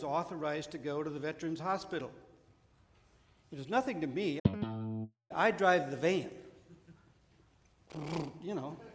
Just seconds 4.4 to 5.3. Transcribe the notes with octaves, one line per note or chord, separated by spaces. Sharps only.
F#2
G#3
A2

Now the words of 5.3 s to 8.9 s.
I drive the van. you know.